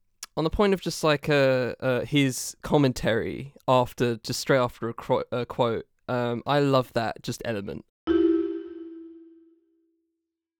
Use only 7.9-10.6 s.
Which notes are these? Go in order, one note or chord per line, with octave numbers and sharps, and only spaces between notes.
E4 F4 G4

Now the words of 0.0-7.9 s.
on the point of just like uh, uh his commentary after just straight after a, cro- a quote, um, I love that just element.